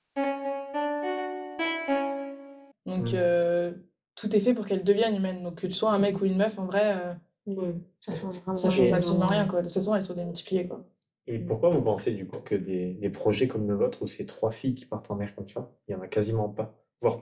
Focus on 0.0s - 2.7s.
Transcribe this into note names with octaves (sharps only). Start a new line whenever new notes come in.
C#4
C#4
D4
F#4
E4
C#4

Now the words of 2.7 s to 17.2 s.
Donc, Mm. euh, tout est fait pour qu'elles deviennent humaines. Donc, que tu sois un mec ou une meuf, en vrai, euh, Ouais. Ça change vraiment ça change absolument rien. Quoi. De toute façon, elles sont démultipliées. Quoi. Et pourquoi vous pensez du coup que des, des projets comme le vôtre où c'est trois filles qui partent en mer comme ça, il y en a quasiment pas, voire